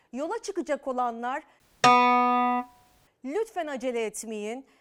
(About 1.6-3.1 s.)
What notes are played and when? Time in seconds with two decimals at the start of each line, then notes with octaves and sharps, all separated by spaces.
1.84 B3